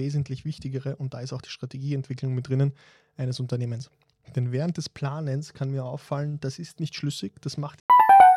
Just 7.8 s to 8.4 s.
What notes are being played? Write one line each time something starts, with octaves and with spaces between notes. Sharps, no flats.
B5
A5
G5
F#5